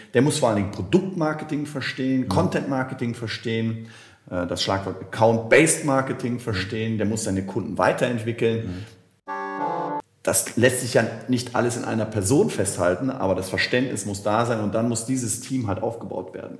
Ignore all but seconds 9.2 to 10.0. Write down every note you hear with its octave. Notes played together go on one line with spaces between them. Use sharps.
G3 D4 G4 C#5
D3 E3 F3 D4